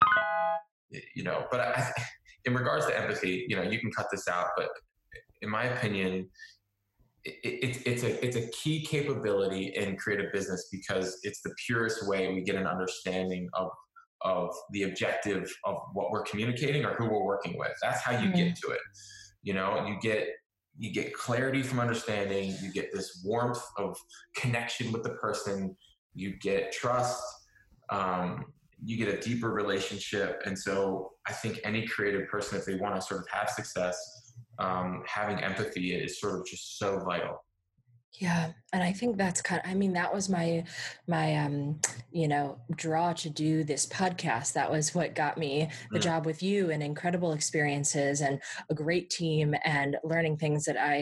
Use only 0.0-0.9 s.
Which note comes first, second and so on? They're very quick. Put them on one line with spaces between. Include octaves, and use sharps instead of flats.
D#6 C6 F#6 E5 G#5